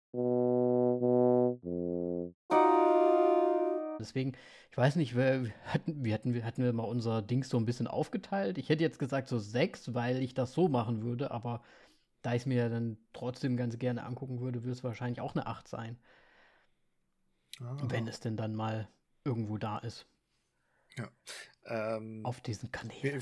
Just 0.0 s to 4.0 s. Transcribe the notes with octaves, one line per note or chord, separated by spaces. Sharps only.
B2
B2
F2
D#4 F4 F#4 D5 F#5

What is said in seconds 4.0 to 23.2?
Deswegen, ich weiß nicht, wir hatten, wir hatten, hatten wir mal unser Dings so ein bisschen aufgeteilt. Ich hätte jetzt gesagt so sechs, weil ich das so machen würde, aber da ich es mir dann trotzdem ganz gerne angucken würde, würde es wahrscheinlich auch eine acht sein. Ah. Wenn es denn dann mal irgendwo da ist. Ja. Ähm, auf diesen Kanälen.